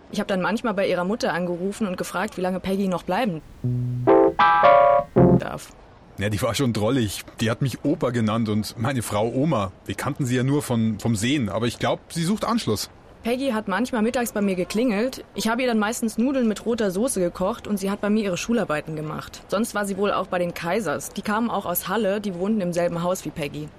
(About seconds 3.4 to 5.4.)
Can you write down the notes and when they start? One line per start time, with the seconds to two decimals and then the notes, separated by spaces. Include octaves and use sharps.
3.64 B2
4.07 E4 G4 A4 C5
4.39 G#5 B5 D6 E6 G6
4.63 C#5 D5 F5 B5 C#6
5.16 C#2 C3 F3 F#3 G#3